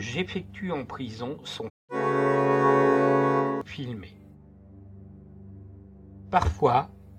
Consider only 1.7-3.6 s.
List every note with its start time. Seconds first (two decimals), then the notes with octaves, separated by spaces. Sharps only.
1.91 C#3 A3 C#4 F#4 B4
2.84 C#3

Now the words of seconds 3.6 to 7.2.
filmées. Parfois,